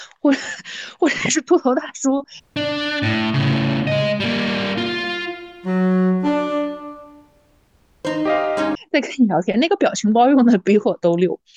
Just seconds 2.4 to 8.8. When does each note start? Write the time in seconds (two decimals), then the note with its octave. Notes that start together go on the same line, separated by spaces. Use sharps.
2.56 D4
3.02 A2
3.34 A2 C#3
3.87 G#3 D#5
4.20 G3 A#3
4.78 F4
5.66 F#3
6.24 D4
8.05 D#4 C5
8.25 G4 D#5 F5
8.57 G#3 C#4 D#4